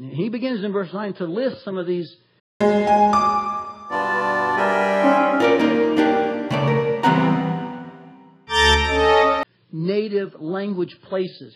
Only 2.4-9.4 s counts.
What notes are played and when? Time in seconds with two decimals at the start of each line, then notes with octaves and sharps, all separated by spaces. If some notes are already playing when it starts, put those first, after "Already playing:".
2.60 G#3
2.87 G#5
3.13 D6
3.91 G2 B2 B3 F4 B4 D5 A5
4.57 G3 D4 A#4 E5 G5 G#5
5.03 C#4 D#4 C5 F5
5.40 F4 A#4 D5
5.59 A#3 D#4
5.97 A#3 D4 G4
6.51 C#3 A3 D5
6.68 A#4
7.03 E3 G3 B3 C4 F#5 A#5
8.49 D2 A4 A#5 D6 G6 A6
8.88 C#4 A4 D#5